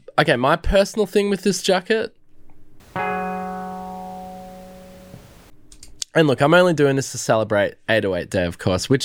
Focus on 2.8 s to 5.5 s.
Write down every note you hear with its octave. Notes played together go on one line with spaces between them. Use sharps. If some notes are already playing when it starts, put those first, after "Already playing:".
F#3 G#4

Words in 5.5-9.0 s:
And look, I'm only doing this to celebrate 808 Day, of course, which